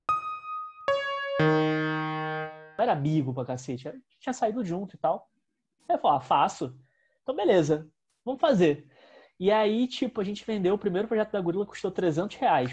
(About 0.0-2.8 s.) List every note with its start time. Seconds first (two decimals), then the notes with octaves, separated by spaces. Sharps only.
0.09 D#6
0.88 C#5
1.39 D#3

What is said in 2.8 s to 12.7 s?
era amigo pra cacete, a gente tinha saído junto e tal. Aí eu falei, ah, faço. Então, beleza, vamos fazer. E aí, tipo, a gente vendeu o primeiro projeto da Gorila, custou 300 reais.